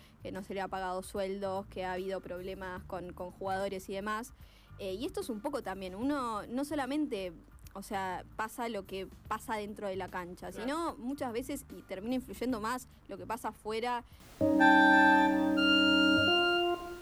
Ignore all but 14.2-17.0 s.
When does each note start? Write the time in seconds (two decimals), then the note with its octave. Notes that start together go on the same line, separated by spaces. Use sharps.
14.41 G2 C#4 D#4
14.60 G5 A5
15.57 F6
16.28 F4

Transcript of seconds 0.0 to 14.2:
que no se le ha pagado sueldos, que ha habido problemas con, con jugadores y demás. Eh, y esto es un poco también, uno no solamente... O sea, pasa lo que pasa dentro de la cancha, Claro. sino muchas veces y termina influyendo más lo que pasa afuera,